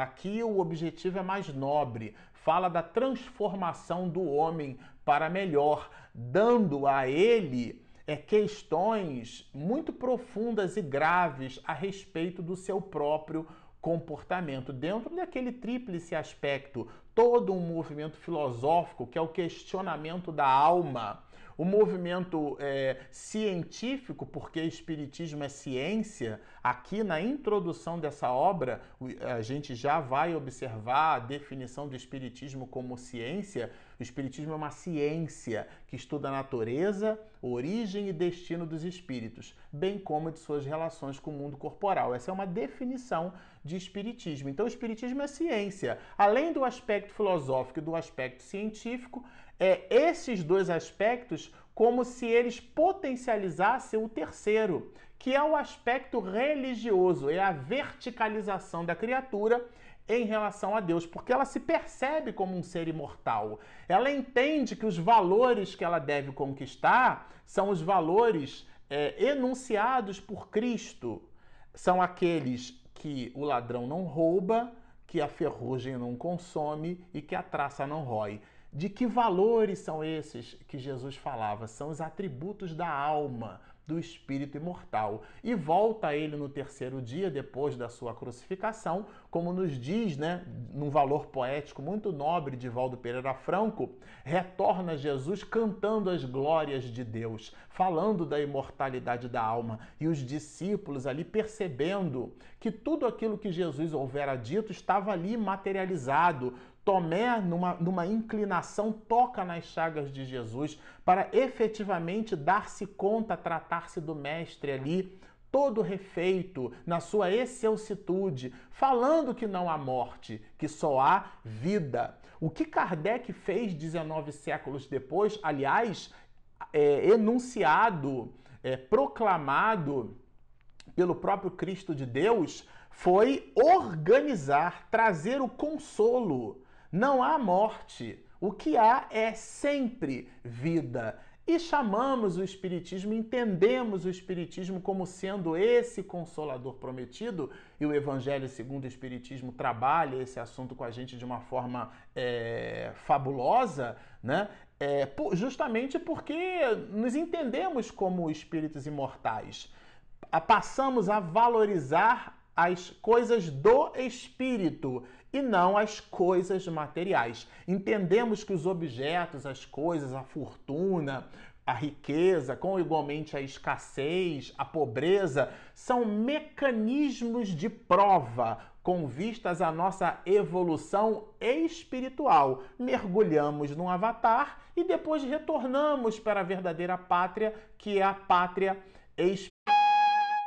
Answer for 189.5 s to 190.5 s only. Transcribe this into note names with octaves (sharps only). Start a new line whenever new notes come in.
G#5